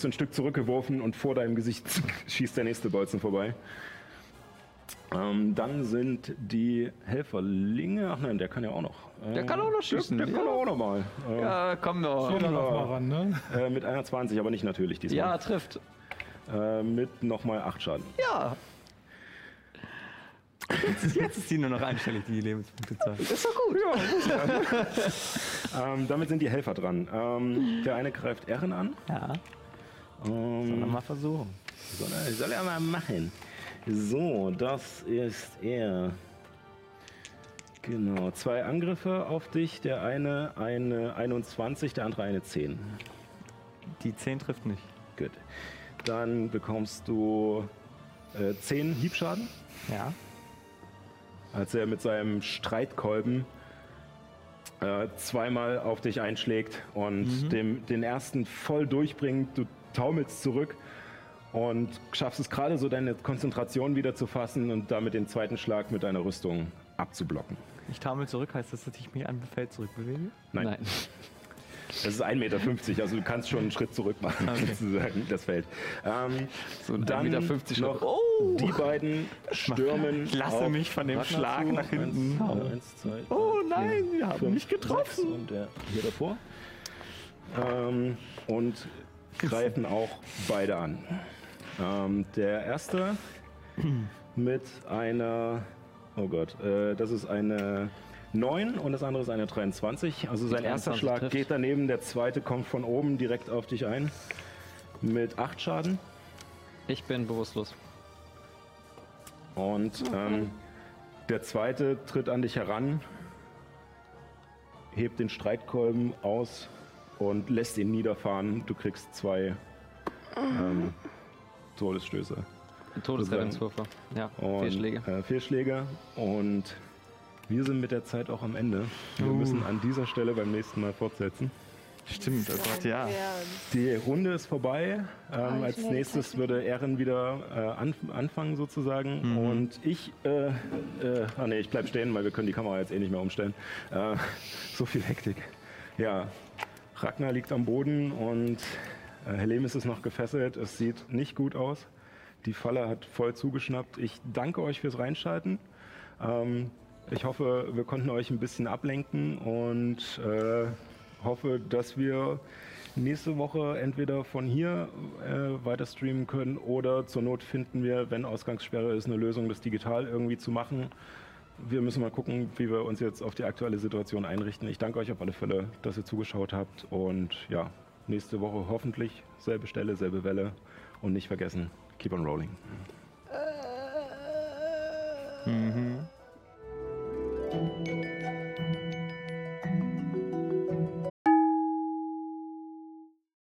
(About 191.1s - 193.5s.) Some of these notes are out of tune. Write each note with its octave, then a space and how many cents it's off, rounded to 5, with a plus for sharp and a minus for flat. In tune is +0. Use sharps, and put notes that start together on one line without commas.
D#4 +45 G#5 -5